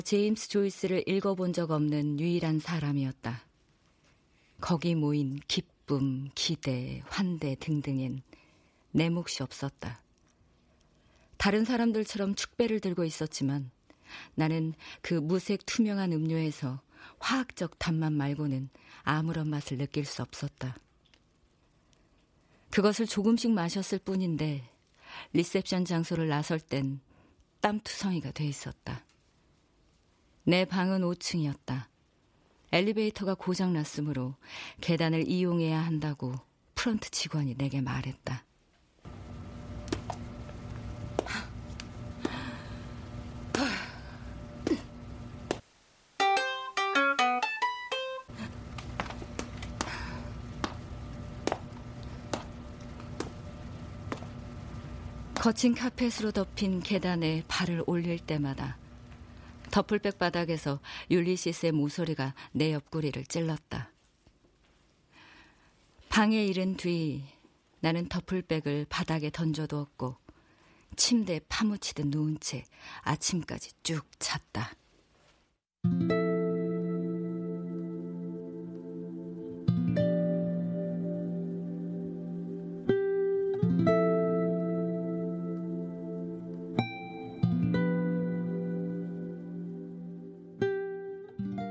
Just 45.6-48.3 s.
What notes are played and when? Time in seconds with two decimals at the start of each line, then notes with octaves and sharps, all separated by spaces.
46.20 G4
46.37 C5
46.77 G4
46.95 C#4
47.19 B3
47.43 A5
47.62 B5
47.92 C5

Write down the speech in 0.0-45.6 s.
제임스 조이스를 읽어본 적 없는 유일한 사람이었다. 거기 모인 기쁨, 기대, 환대 등등엔 내 몫이 없었다. 다른 사람들처럼 축배를 들고 있었지만 나는 그 무색 투명한 음료에서 화학적 단맛 말고는 아무런 맛을 느낄 수 없었다. 그것을 조금씩 마셨을 뿐인데 리셉션 장소를 나설 땐 땀투성이가 돼 있었다. 내 방은 5층이었다. 엘리베이터가 고장 났으므로 계단을 이용해야 한다고 프런트 직원이 내게 말했다.